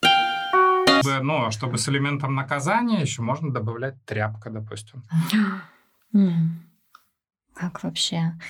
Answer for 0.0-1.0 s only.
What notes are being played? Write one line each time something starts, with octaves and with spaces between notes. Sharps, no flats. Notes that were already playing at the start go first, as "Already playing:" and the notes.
F5 G5
F#4
C#4 D#5 F5